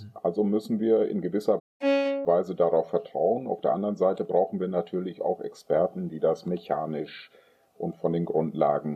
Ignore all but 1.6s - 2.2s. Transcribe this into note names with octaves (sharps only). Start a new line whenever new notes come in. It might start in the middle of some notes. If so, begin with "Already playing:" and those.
C#4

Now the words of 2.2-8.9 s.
Weise darauf vertrauen. Auf der anderen Seite brauchen wir natürlich auch Experten, die das mechanisch und von den Grundlagen